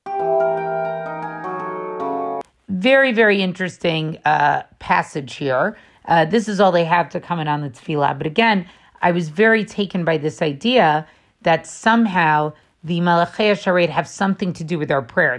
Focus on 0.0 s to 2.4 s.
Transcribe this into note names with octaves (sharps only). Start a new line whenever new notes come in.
G4
E3
A#4
G5
A#5
D#4
G#5
F#3
A4
C#3